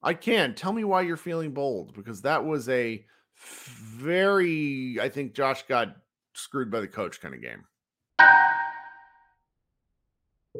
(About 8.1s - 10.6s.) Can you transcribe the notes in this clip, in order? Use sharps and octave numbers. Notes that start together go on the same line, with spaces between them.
F#5 G5 A#5